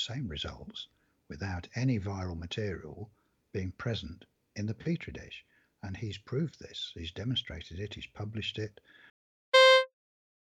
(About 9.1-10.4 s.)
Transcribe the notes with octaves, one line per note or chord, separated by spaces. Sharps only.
C5